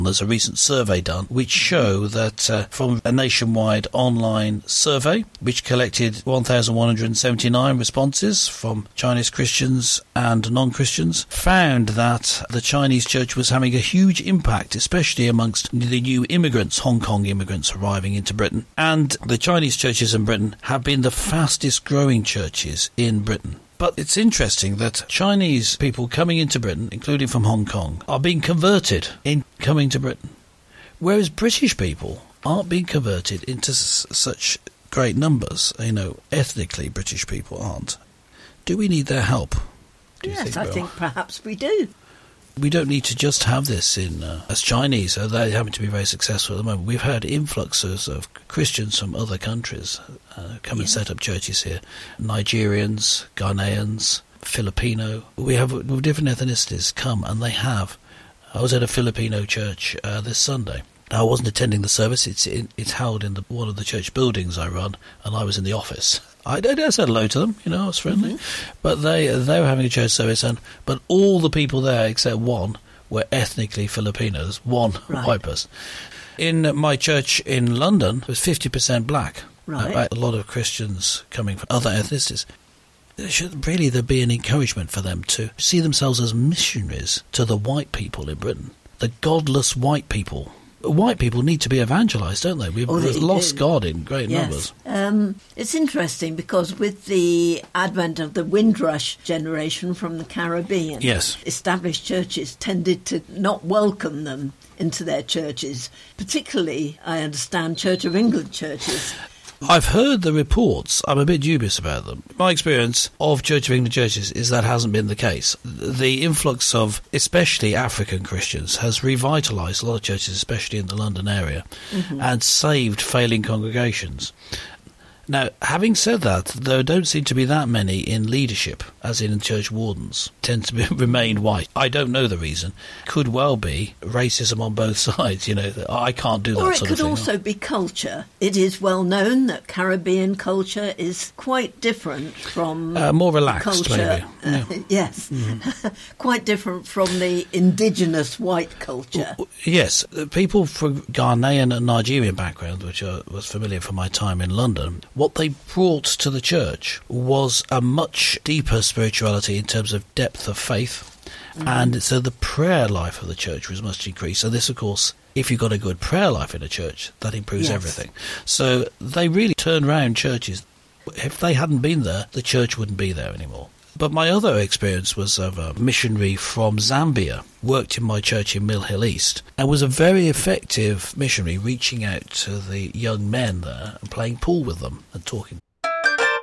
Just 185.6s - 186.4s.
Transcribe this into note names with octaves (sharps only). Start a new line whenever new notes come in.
E4
D4 G6
A#4 C5 D5 A5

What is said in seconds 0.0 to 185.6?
There's a recent survey done which show that uh, from a nationwide online survey which collected 1,179 responses from Chinese Christians and non-Christians found that the Chinese church was having a huge impact, especially amongst the new immigrants, Hong Kong immigrants arriving into Britain. And the Chinese churches in Britain have been the fastest growing churches in Britain. But it's interesting that Chinese people coming into Britain, including from Hong Kong, are being converted in coming to Britain. Whereas British people aren't being converted into s- such great numbers. You know, ethnically, British people aren't. Do we need their help? Yes, think, I Bill? think perhaps we do. We don't need to just have this in uh, as Chinese, so they happen to be very successful at the moment. We've had influxes of Christians from other countries uh, come and set up churches here. Nigerians, Ghanaians, Filipino. We have different ethnicities come, and they have. I was at a Filipino church uh, this Sunday. Now, I wasn't attending the service. It's in, it's held in the, one of the church buildings I run, and I was in the office. I, I, said hello to them, you know, I was friendly. But they they were having a church service, and but all the people there except one were ethnically Filipinos. One Right. white person. In my church in London, it was fifty percent black. Right. Uh, a lot of Christians coming from other ethnicities. There should really there be an encouragement for them to see themselves as missionaries to the white people in Britain, the godless white people. White people need to be evangelized, don't they? We've Oh, they lost do. God in great numbers. Yes. Um, it's interesting because with the advent of the Windrush generation from the Caribbean, Yes. established churches tended to not welcome them into their churches, particularly, I understand, Church of England churches. I've heard the reports. I'm a bit dubious about them. My experience of Church of England churches is that hasn't been the case. The influx of especially African Christians has revitalised a lot of churches, especially in the London area, mm-hmm. and saved failing congregations. Now, having said that, there don't seem to be that many in leadership, as in church wardens, tend to be, remain white. I don't know the reason. Could well be racism on both sides. You know, I can't do that Or it sort could of thing. also be culture. It is well known that Caribbean culture is quite different from Uh, more relaxed, culture. maybe. uh, yes, quite different from the indigenous white culture. Yes, people from Ghanaian and Nigerian background, which I was familiar from my time in London, what they brought to the church was a much deeper spirituality in terms of depth of faith. Mm. And so the prayer life of the church was much increased. So this, of course, if you've got a good prayer life in a church, that improves Yes. everything. So they really turned around churches. If they hadn't been there, the church wouldn't be there anymore. But my other experience was of a missionary from Zambia, worked in my church in Mill Hill East, and was a very effective missionary reaching out to the young men there and playing pool with them and talking